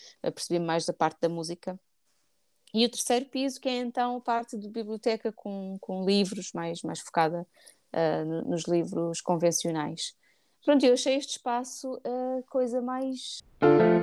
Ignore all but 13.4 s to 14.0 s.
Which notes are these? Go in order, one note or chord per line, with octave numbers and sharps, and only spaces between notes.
D3 F4 A4
F3 A3